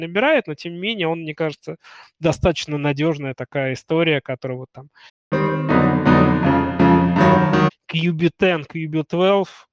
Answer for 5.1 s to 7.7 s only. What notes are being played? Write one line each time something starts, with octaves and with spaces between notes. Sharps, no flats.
D#3 G3 C4
F2 D3 F#3 B3 D#4
F2 D3 F#3 B3 D#4
F2 C#3 F3
F2 C#3 F3
G2 D#3 F#3
D#3 F#3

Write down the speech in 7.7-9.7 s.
QB10, QB12,